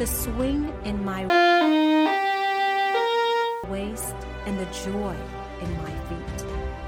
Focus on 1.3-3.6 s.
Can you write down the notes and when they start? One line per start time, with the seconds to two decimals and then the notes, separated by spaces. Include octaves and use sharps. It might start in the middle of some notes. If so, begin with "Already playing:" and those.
Already playing: F4
1.61 D#4
2.06 G4
2.95 A#4